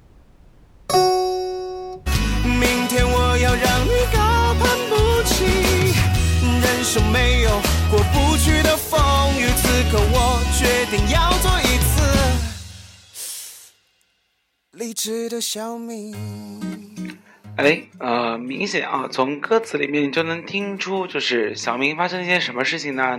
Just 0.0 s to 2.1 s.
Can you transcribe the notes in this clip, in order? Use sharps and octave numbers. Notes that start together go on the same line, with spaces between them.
F#4 C#5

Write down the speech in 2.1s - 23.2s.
明天我要让你高攀不起。人生没有过不去的风雨，此刻我决定要做一次励志的小米。哎，呃，明显啊，从歌词里面你就能听出，就是小明发生了一件什么事情呢？